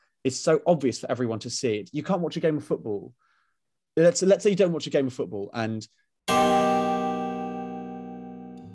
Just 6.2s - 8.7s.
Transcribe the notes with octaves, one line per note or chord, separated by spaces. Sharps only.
B1 D#3 G4 D#5 G#5 C6